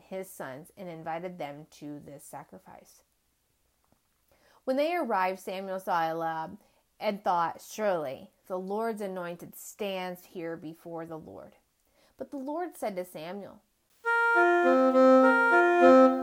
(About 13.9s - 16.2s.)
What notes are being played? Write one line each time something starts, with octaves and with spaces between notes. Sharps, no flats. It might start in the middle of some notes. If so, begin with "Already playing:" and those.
A#4
F4
C4
C4
A#4
F4
C4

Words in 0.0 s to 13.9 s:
his sons and invited them to this sacrifice. When they arrived, Samuel saw Eliab and thought, Surely the Lord's anointed stands here before the Lord. But the Lord said to Samuel,